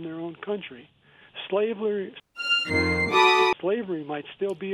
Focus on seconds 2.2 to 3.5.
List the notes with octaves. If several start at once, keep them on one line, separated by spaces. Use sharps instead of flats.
F6
F2 D#3 C7
F#4 A4 A5 B5 D6 D#6